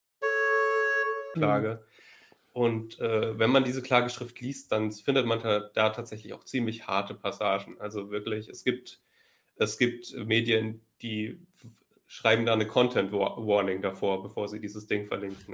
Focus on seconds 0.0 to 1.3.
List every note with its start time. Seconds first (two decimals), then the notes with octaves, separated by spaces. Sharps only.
0.22 A4 C#5